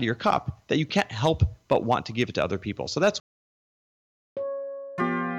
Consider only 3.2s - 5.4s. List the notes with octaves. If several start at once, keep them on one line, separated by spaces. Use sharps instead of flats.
C#5
F3 B3 F4 G4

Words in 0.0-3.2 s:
your cup that you can't help but want to give it to other people. So that's